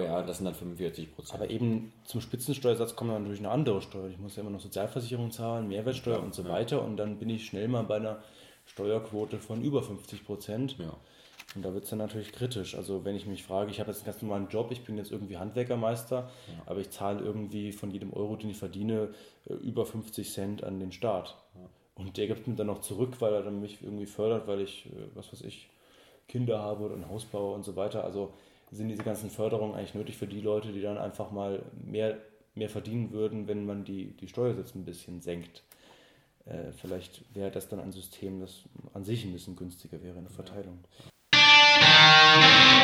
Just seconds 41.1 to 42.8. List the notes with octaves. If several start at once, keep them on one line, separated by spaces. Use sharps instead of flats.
D4
D#3
C4 C#4